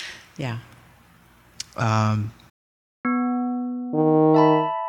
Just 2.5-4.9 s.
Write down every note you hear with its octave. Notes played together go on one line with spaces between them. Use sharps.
B3
D#3
E5 A5 B5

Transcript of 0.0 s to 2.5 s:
yeah. Um,